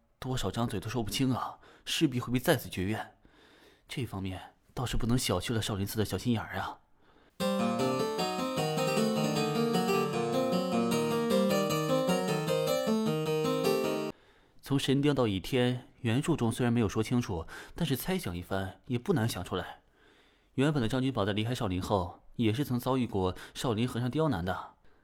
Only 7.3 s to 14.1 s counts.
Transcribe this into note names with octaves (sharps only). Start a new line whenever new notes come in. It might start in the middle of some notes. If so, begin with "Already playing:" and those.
G3 C5
A#2
C3 D4
A3
F#3 D#4
C4
D#3 F#4
C4 D#4
G4
A3 F#4
D#3
D4
D3 D#4
A#3
F#3 F#4
G4
D3
A#2
C4
F#3
A#2
D#3 A#4
A#3
G3 C5
D#3 D5
D#3 D5
C4
F#3 A#4
D#3 A4
D#3 C5
C4 D5
A3
D#3
D#3
C4
A3 G4
D#3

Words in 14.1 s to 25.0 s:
从神雕到倚天，原著中虽然没有说清楚，但是猜想一番也不难想出来。原本的张君宝在离开少林后，也是曾遭遇过少林和尚刁难的，